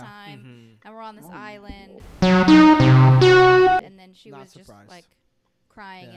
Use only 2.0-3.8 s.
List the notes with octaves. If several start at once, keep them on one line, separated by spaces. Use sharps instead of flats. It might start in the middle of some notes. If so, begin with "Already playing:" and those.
F#3
D#4
C3
F#4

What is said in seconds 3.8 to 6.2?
And then she Not was just like crying Yeah.